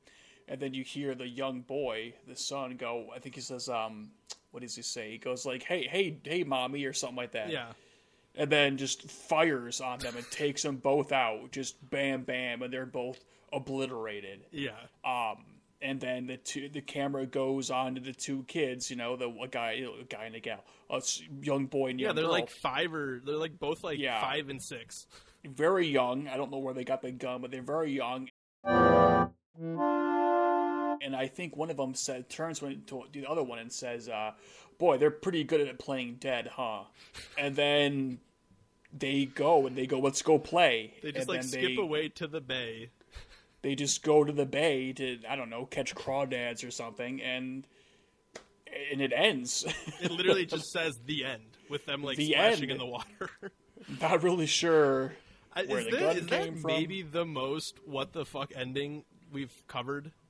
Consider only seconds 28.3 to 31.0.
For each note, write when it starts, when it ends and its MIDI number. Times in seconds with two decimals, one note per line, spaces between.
28.66 29.22 40
28.66 29.22 45
28.66 29.22 53
28.66 29.22 59
28.66 29.22 74
28.66 29.22 79
29.57 29.75 52
29.76 30.93 62
29.76 30.93 65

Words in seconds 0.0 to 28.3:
And then you hear the young boy, the son, go. I think he says, um, what does he say? He goes like, "Hey, hey, hey, mommy," or something like that yeah and then just fires on them and takes them both out. Just bam, bam, and they're both obliterated. yeah Um, and then the two, the camera goes on to the two kids. You know, the a guy, a guy and a gal, a young boy and yeah they're girl. like five or they're like both like Yeah. five and six very young. I don't know where they got the gun, but they're very young.